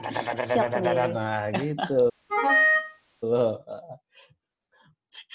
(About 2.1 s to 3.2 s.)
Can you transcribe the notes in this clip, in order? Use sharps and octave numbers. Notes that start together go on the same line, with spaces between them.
G#4
A#4
C#4
D#5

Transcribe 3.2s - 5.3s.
Loh